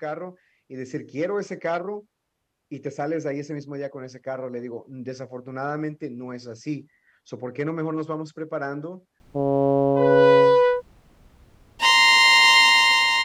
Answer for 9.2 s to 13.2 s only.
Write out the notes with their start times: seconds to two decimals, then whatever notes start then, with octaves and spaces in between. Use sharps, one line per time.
9.37 C#3
9.98 B4
11.81 A#5 C6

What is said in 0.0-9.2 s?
carro y decir, quiero ese carro y te sales de ahí ese mismo día con ese carro. Le digo, desafortunadamente no es así. So, ¿Por qué no mejor nos vamos preparando